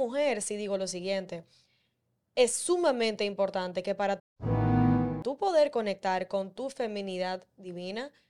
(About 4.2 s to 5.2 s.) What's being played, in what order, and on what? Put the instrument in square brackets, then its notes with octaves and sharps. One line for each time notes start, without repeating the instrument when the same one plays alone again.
[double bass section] A1 D#3 E3 B3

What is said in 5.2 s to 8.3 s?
tú poder conectar con tu feminidad divina,